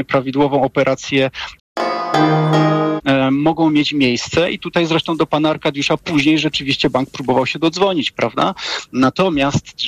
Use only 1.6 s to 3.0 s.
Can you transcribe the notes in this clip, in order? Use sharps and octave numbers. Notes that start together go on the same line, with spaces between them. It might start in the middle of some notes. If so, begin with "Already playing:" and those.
F3 B3
D#3 F3 B4 G5
G#3 A#4